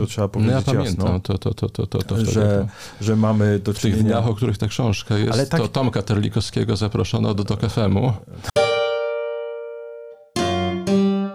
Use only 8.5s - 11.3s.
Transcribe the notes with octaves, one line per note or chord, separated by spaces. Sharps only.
A#4 D5 G5
F#2 F4
G3